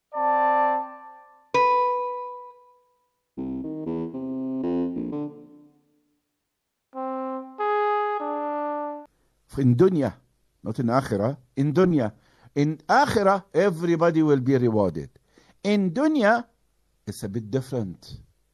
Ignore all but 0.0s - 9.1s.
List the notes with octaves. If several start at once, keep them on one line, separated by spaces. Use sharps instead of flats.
C4 D5 A5
B4
C2
D#3
E2
C3
F2
A#1
D3
C4
G#4
D4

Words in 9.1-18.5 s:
in dunya, not in akhirah, in dunya. In akhirah, everybody will be rewarded. In dunya, it's a bit different.